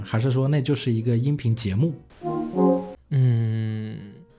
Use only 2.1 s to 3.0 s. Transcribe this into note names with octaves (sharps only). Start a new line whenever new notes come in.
D#3 A#3 F4
F#3 C#4 G#4 C5